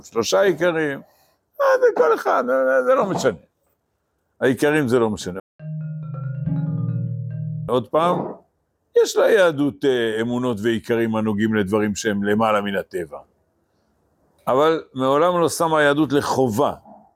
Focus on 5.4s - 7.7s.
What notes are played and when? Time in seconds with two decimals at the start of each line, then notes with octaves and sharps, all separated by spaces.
5.60 D#3
5.81 C#3
6.03 C3
6.14 C3
6.24 C#3
6.35 D#3
6.45 C3 D#3 F3 A#3 C#4
6.56 C#3
6.67 A#2
6.78 A#2
6.89 C#3
7.31 D#3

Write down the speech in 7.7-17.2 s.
עוד פעם, יש ליהדות אה, אמונות ועיקרים הנוגעים לדברים שהם למעלה מן הטבע. אבל מעולם לא שמה היהדות לחובה